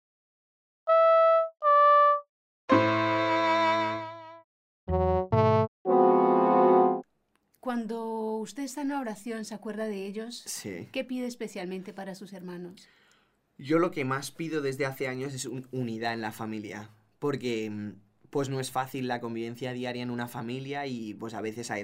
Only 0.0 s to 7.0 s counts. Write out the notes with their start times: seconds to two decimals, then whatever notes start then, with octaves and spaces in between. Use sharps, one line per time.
0.89 E5
1.64 D5
2.69 A2 E4 C5
4.89 E2 F#3
5.32 G#2 B2 D#3 A3
5.87 F3 G#3 B3 C4 F#4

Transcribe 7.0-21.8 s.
cuando usted está en la oración, ¿se acuerda de ellos? Sí. ¿Qué pide especialmente para sus hermanos? Yo lo que más pido desde hace años es unidad en la familia, porque mm, pues no es fácil la convivencia diaria en una familia y pues a veces hay